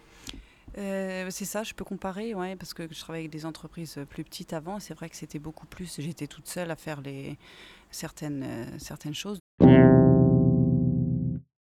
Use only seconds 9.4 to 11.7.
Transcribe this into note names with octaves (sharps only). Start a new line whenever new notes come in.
B1 E2 C3